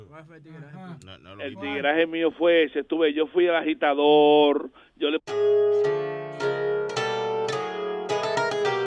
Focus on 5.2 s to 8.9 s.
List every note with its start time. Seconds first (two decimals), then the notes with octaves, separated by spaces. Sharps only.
5.27 A2 F3 G#3 G#4
5.84 D3 F3 A3
6.40 C#3 F3 G#3 A#4
6.89 A#4
6.96 B2 G3 A#3 A4
7.48 A4
7.52 A2 F#3 A#3 G#4
8.09 A2 E3 G#3 G#4
8.23 A4
8.37 A#4
8.51 G#4
8.65 B2 F#3 A#3 G4